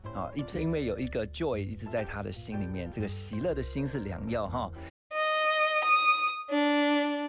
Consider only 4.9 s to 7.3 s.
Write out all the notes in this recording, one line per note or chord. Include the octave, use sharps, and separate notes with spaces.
D#5
D#6
D4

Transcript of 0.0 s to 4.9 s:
啊，一直因为有一个 joy 一直在他的心里面，这个喜乐的心是良药哈。